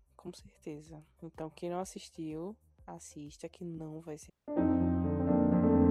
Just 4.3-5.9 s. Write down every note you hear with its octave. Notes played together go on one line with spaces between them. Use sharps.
D4
F2 C4 D#4
F3
D3
C4
F2 A#3 D4
F2 D4
A3 C4
D3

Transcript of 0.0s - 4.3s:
com certeza. Então, quem não assistiu, assista que não vai se